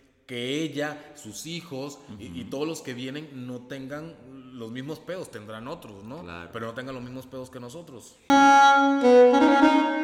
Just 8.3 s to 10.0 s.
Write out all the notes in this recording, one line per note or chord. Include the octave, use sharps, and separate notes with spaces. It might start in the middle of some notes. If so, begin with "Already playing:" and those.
Already playing: C#4
B3
C#4
D#4
C#4
D#4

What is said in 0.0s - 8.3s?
que ella, sus hijos y, todos los que vienen no tengan los mismos pedos, tendrán otros, ¿no? Pero no tengan los mismos pedos que nosotros.